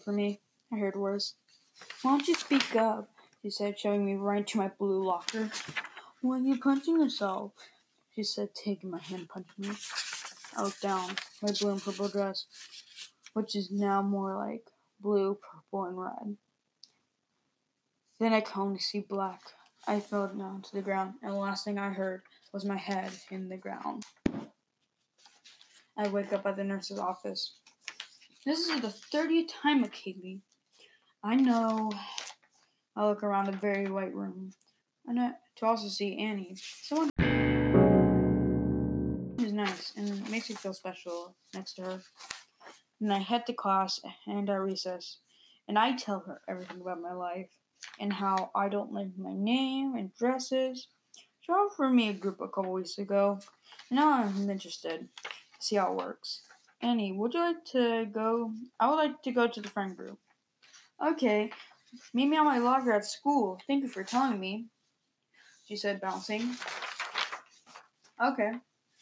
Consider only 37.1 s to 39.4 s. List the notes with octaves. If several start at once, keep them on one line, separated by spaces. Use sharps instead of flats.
D2 B2
C3 F#3 G#3